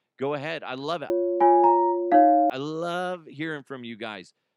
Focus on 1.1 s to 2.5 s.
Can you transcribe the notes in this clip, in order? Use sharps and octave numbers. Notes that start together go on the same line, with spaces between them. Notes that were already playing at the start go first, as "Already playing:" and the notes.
Already playing: F4 C#5
F4 C#5 G#5
A#5
D#4 C#5 F5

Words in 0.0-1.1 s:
go ahead. I love it.